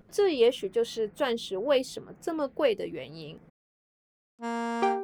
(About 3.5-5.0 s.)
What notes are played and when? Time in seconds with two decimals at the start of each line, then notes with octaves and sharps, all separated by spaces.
4.41 A#3
4.82 G4 G5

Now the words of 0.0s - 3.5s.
这也许就是钻石为什么这么贵的原因。